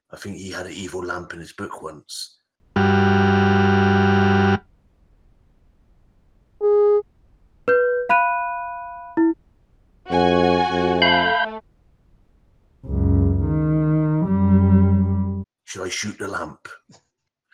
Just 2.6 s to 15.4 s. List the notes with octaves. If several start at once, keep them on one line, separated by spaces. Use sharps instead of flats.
G2 G3 F#4 F6
G#4
B4 G6
F5 B5 F#6 D#7
E4
F2 F#4 G#5
F2
A3 F5 B5 G6
C#2 F#2
D#3
F#2 G3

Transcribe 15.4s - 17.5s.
Should I shoot the lamp?